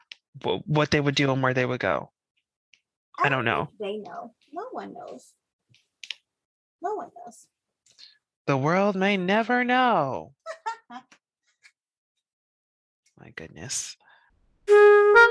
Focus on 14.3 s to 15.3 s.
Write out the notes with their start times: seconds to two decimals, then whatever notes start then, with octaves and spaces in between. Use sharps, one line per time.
14.69 G#4
15.15 A#4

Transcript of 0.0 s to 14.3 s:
wh- what they would do and where they would go. I don't know. They know. No one knows. No one knows. The world may never know. My goodness.